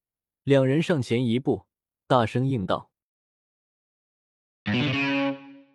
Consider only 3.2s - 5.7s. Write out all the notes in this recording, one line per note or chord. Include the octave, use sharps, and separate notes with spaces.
G#2
B2
D3
C3
C#3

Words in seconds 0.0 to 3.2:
两人上前一步，大声应道，